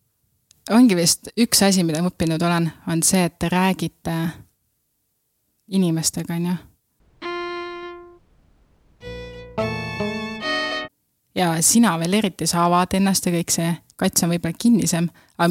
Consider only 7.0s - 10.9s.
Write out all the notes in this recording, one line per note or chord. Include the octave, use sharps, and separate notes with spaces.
F4
A#1 B4
E2 A#2 A3 E5 A5 C#6
G#3 A3
B3 D4 F#4 A4 D#5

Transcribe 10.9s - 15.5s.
ja sina veel eriti, sa avad ennast ja kõik see, kats on võib-olla kinnisem, aga